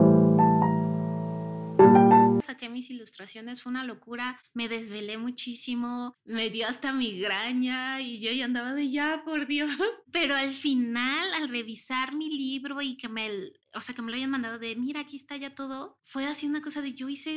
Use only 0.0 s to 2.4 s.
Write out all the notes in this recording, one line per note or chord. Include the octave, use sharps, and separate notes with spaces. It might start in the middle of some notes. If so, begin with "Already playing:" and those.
Already playing: A2 E3 G3 C5
A5
A#5
A#2 G3 A5
G5
A5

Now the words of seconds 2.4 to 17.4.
saqué mis ilustraciones, fue una locura, me desvelé muchísimo, me dio hasta migraña y yo ya andaba de ya, por Dios. Pero al final, al revisar mi libro y que me, o sea, que me lo hayan mandado de, mira, aquí está ya todo, fue así una cosa de, yo hice